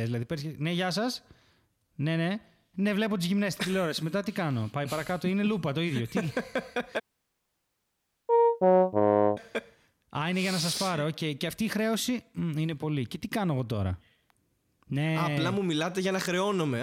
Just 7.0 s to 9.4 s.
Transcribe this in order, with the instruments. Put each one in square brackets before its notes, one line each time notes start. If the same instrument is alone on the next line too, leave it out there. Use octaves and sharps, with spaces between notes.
[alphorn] A#4
F#3
G#2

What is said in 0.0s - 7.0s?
Δηλαδή, παίρνεις και- ναι, γεια σας. Ναι, ναι. Ναι, βλέπω τις γυμνές στην τηλεόραση. Μετά τι κάνω; Πάει παρακάτω, είναι λούπα το ίδιο. Τι...